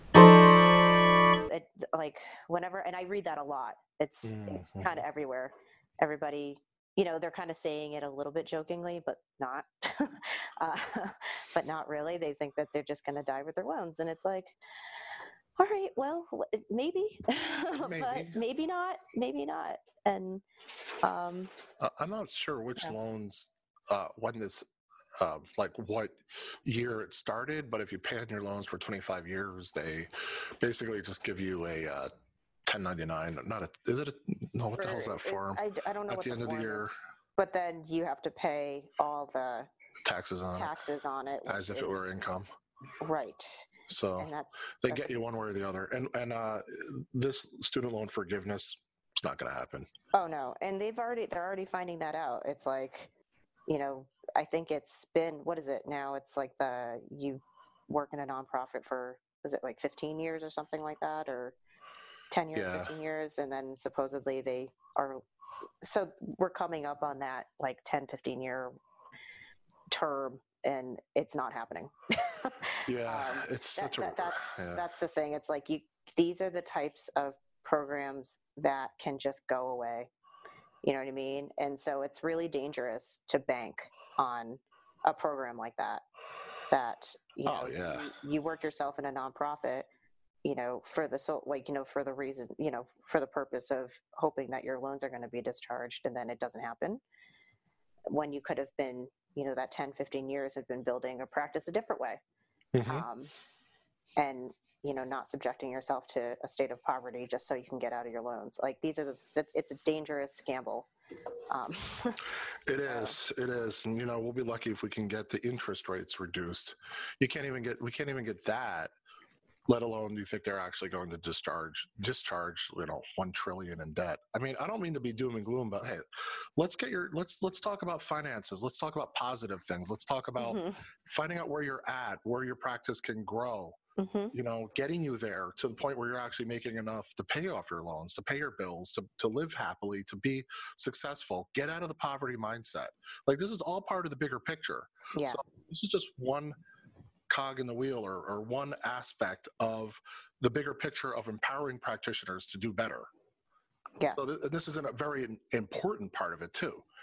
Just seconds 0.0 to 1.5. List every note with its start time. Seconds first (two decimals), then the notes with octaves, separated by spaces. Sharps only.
0.14 F3 D#4 A4 C5 D5 B5 C#6